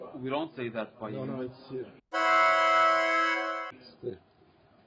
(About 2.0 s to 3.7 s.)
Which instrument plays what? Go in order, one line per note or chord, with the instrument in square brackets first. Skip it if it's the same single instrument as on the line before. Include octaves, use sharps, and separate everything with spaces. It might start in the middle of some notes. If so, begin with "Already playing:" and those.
[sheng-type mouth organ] E4 C5 C#5 F#5 B5 C6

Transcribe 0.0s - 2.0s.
We don't say that by No, you. no, it's here.